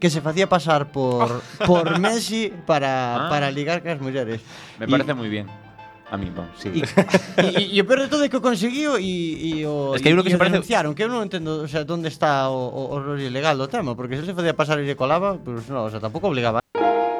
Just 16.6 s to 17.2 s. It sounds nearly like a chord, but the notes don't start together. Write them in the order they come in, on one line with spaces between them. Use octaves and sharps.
A#4 G#5 F4 F5